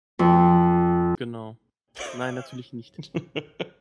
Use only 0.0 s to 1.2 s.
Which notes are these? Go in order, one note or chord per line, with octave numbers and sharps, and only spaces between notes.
F2